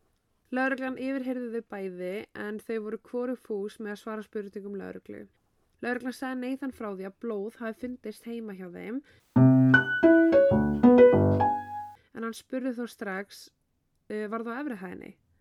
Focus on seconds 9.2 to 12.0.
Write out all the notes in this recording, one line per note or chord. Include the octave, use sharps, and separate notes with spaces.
C3
F#6
E4
C#5
D2
B3
B4
G1
G#5